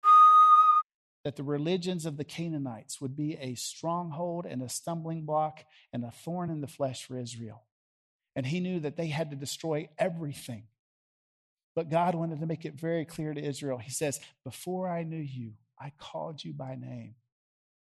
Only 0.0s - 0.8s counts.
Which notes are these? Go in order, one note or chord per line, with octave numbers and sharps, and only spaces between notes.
D#6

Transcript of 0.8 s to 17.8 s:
that the religions of the Canaanites would be a stronghold and a stumbling block and a thorn in the flesh for Israel. And he knew that they had to destroy everything. But God wanted to make it very clear to Israel. He says, Before I knew you, I called you by name.